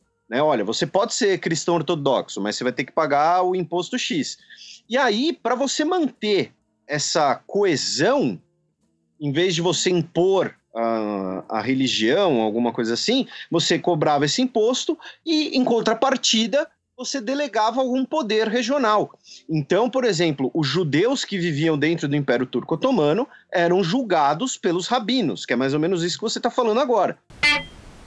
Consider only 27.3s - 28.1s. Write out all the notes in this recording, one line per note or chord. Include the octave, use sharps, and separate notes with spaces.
D4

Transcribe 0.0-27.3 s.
Né? Olha, você pode ser cristão ortodoxo, mas você vai ter que pagar o imposto X. E aí, para você manter essa coesão, em vez de você impor a, a, religião, alguma coisa assim, você cobrava esse imposto e, em contrapartida, você delegava algum poder regional. Então, por exemplo, os judeus que viviam dentro do Império Turco Otomano eram julgados pelos rabinos, que é mais ou menos isso que você está falando agora.